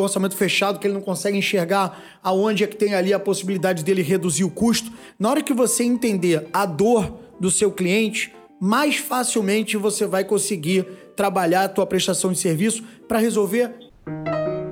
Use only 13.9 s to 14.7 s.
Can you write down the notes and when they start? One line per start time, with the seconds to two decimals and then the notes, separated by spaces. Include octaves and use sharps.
14.07 D#3
14.26 D#3 E5
14.32 D#5
14.46 F#3